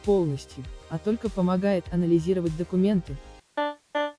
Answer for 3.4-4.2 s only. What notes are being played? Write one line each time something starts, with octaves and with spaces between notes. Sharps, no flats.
D4
D4